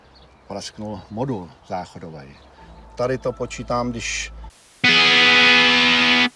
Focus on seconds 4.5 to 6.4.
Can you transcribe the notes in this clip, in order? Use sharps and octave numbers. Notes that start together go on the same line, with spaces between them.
B3 G#4